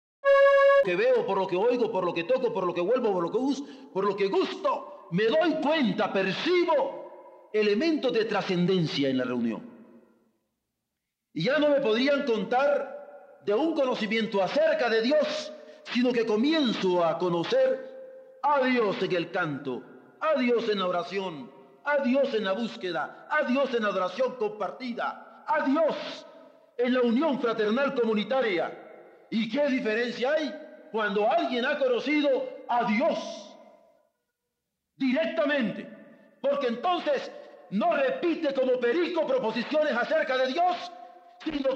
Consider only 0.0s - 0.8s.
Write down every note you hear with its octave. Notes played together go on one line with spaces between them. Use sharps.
C#5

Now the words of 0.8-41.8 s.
que veo, por lo que oigo, por lo que toco, por lo que vuelvo, por lo que gusto, por lo que gusto, me doy cuenta, percibo elementos de trascendencia en la reunión. Y ya no me podrían contar de un conocimiento acerca de Dios, sino que comienzo a conocer a Dios en el canto, a Dios en la oración, a Dios en la búsqueda, a Dios en la adoración compartida, a Dios en la unión fraternal comunitaria. ¿Y qué diferencia hay cuando alguien ha conocido a Dios directamente? Porque entonces no repite como perico proposiciones acerca de Dios, sino